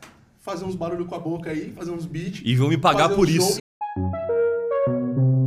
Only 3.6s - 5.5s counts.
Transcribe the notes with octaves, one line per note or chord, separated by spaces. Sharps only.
G#5
F#2
E5
A#4
C#5
B2
C3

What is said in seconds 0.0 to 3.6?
fazer uns barulhos com a boca aí, fazer uns beats. E vão me pagar fazer um por show isso.